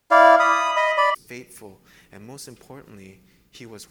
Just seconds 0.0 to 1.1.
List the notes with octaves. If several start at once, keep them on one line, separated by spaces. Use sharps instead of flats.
E4 D5 F5
B5 D#6
D#5 B5
D5 B5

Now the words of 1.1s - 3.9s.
faithful. And most importantly, he was